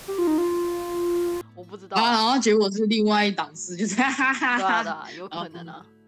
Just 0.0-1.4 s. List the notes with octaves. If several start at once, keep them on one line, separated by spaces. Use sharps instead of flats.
G4
F4
D#4
F4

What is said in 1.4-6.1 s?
我不知道啊，啊，然后结果是另外一档事，就是哈哈哈哈。啊，有可能啊，